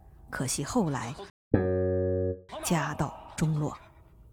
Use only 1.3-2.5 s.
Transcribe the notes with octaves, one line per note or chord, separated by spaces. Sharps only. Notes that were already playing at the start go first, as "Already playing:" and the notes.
F#2